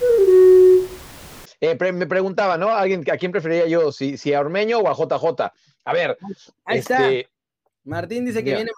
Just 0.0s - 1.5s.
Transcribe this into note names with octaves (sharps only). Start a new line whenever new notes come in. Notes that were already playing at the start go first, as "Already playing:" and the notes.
B4
A#4
G4
F#4